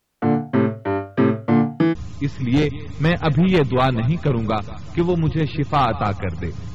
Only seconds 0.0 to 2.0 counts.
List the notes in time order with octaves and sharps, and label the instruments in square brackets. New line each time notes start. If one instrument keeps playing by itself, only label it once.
[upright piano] A#2 D3
A2 C3
G2
A2 C3
A#2 D3
E3